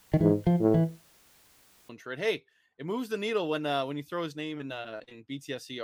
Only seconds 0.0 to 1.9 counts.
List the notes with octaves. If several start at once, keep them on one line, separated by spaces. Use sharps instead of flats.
D#3
G#2 E3
F3
A2
E3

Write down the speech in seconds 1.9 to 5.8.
in trade." Hey, it moves the needle when uh, when you throw his name in uh, in BTSC